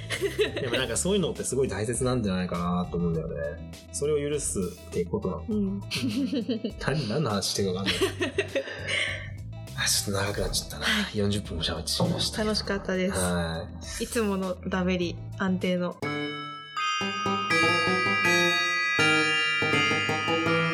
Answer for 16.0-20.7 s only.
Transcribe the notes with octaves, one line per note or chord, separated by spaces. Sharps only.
D3 E6 G#6 C#7
D#6 G6 C7 D#7 G7
G3
G3
E3 D#6 G#6 B6 D7
E3
F3
F#3
G3
F3 G#6 B6 D#7
D#3 F6 A6 D7 F7
D#3
D3 D#6 G#6 C7 D#7 F#7
D#3
D#3
E3
E3 D6 F6 A#6 D7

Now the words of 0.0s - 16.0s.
でもなんかそういうのってすごい大切なんじゃないかなと思うんだよね。それを許すっていうことなの。うん。何、何の話してるかわかんない。あ、ちょっと長くなっちゃったな。40分も喋ってしまいました。楽しかったです。はい。いつものダベリ、安定の。